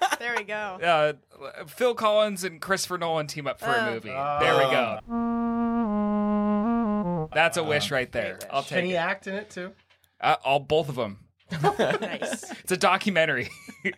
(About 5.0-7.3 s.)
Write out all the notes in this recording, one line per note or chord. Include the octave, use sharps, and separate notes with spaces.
A#3
G#3
A#3
G#3
F3
D#3